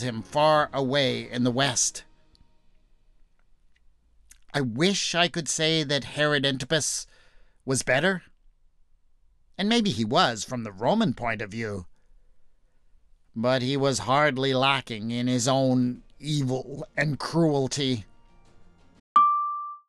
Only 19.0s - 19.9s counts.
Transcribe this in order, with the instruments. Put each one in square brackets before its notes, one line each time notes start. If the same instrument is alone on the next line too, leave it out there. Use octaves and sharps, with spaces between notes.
[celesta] D6